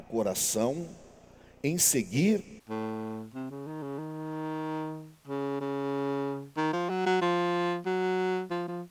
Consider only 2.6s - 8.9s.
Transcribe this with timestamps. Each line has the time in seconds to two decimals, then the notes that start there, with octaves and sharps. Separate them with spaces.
2.70 A2
3.34 C3
3.51 C#3
3.67 D#3
3.83 C#3
3.98 D#3
5.28 C#3
5.61 C#3
6.57 D#3
6.73 F3
6.90 F#3
7.06 F#3
7.21 F3
7.86 F#3
8.51 F3
8.68 F3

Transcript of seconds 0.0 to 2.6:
coração em seguir